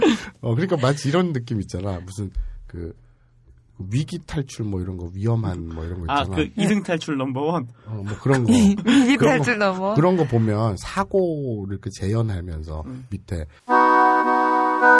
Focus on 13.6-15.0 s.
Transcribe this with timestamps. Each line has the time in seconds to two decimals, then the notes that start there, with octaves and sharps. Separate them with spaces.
13.69 B3 D#4 F#4
14.24 B3 D#4 F#4
14.81 B3 D#4 B4